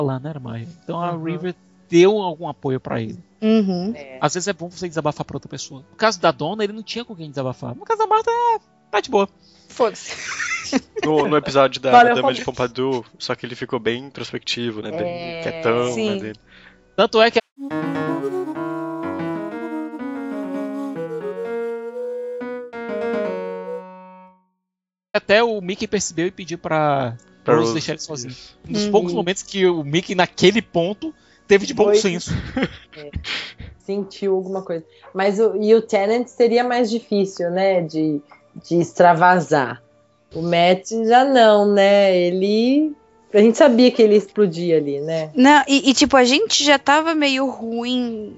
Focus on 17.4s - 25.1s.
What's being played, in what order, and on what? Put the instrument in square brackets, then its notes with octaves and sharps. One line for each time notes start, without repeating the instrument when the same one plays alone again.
[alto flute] C#4
[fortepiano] D#3 [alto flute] D#4
[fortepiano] E3 [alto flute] C#4
[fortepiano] D#3
[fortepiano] C#3 [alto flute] E4
[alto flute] G#4
F#4
D#4
[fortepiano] D#3 [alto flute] E4
[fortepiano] F#2
E3
G#3
[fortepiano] A#3 [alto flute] D#4
[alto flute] E4
D#4
D#4
[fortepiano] B3 [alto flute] C#4
[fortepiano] A#3
G#3
F#3
G#3
[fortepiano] E3 [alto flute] B4
[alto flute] A#4
[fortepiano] F#3 [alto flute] G#4
[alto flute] A#4
[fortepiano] A#3
[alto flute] B4
[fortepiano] B3
A#3
[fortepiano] G#3 [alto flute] A#4
[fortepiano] A#3
G#3
F#3
[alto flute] B4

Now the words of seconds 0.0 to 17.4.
lá, né, Maia? Então a Uhum. River deu algum apoio pra ele. Uhum. Às vezes é bom você desabafar pra outra pessoa. No caso da dona, ele não tinha com quem desabafar. No caso da Marta, é, tá de boa. Foda-se. No, no episódio da Valeu, Dama de. Pompadour, só que ele ficou bem introspectivo, né? Bem É, quietão, sim. né? Dele. Tanto é que